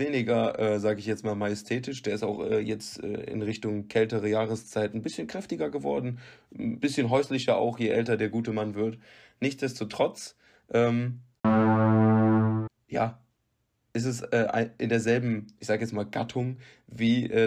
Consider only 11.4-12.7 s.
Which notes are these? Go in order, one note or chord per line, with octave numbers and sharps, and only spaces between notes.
A2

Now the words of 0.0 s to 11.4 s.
weniger, äh, sage ich jetzt mal, majestätisch. Der ist auch äh, jetzt äh, in Richtung kältere Jahreszeit ein bisschen kräftiger geworden, ein bisschen häuslicher auch, je älter der gute Mann wird. Nichtsdestotrotz, ähm,